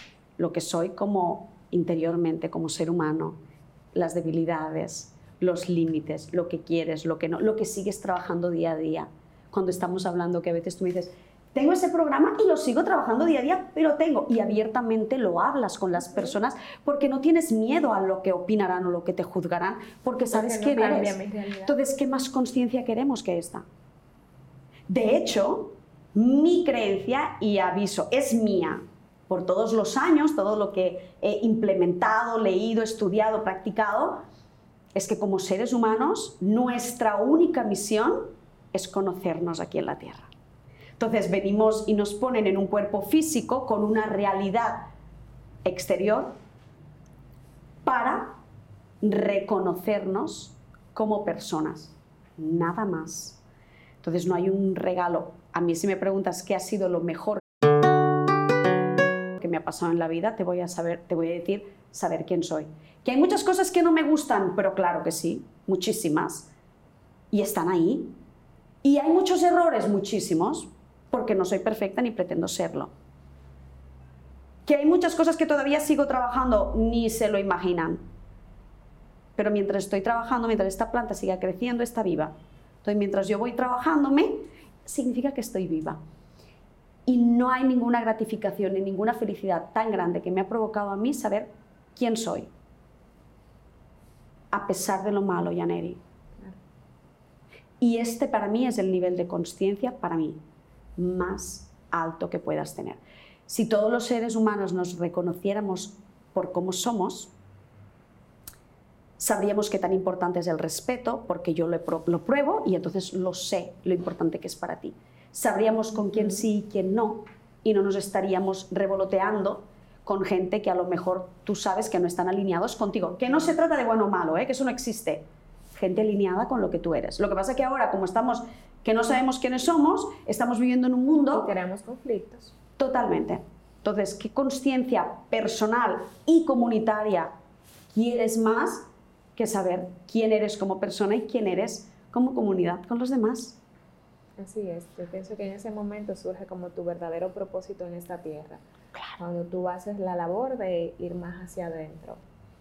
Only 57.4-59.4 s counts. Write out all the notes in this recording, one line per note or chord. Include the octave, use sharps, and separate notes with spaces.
D3
F#4
G4
B4
F#3
C#5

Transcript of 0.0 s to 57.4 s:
lo que soy como interiormente, como ser humano, las debilidades, los límites, lo que quieres, lo que no, lo que sigues trabajando día a día. Cuando estamos hablando que a veces tú me dices, tengo ese programa y lo sigo trabajando día a día, pero tengo. Y abiertamente lo hablas con las personas porque no tienes miedo a lo que opinarán o lo que te juzgarán, porque sabes quién eres. Entonces, ¿qué más conciencia queremos que esta? De hecho, mi creencia, y aviso, es mía, por todos los años, todo lo que he implementado, leído, estudiado, practicado, es que como seres humanos nuestra única misión es conocernos aquí en la Tierra. Entonces venimos y nos ponen en un cuerpo físico con una realidad exterior para reconocernos como personas, nada más. Entonces no hay un regalo a mí si me preguntas qué ha sido lo mejor